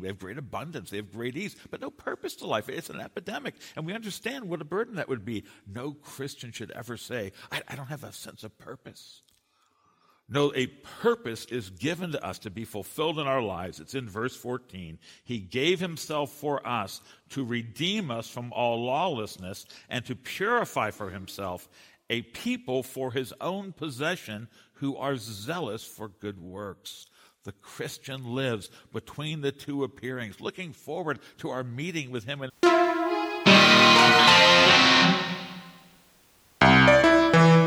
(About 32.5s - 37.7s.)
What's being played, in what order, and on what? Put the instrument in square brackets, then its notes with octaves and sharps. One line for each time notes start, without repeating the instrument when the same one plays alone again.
[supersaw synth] E4 F4
[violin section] G#4
[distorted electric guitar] A#2 D#3 [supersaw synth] G3 [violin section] D#5 C6 B6
[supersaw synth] A#4 F#5
[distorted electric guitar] F3 C4 [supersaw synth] A5
[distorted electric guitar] F#3 C4
[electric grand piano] C2
D5
E4
E3